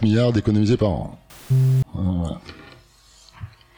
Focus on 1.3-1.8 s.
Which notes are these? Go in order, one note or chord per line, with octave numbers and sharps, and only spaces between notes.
C3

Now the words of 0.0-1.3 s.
milliards d'économisés par an.